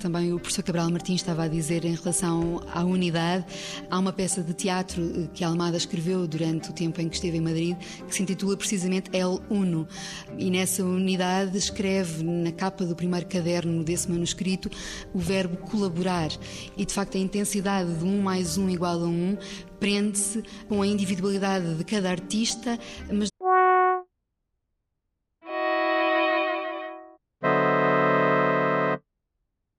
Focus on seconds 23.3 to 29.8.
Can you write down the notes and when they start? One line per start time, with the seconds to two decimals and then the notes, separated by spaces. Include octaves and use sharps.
23.43 F#4
25.47 E4 F#4 D#5
27.43 D3 F#3 B3 C5 D#5 E5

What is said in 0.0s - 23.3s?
também o professor Cabral Martins estava a dizer em relação à unidade. Há uma peça de teatro eh, que Almada escreveu durante o tempo em que esteve em Madrid, que se intitula precisamente El Uno. E nessa unidade escreve na capa do primeiro caderno desse manuscrito o verbo colaborar. E de facto a intensidade de um mais um igual a um prende-se com a individualidade de cada artista, mas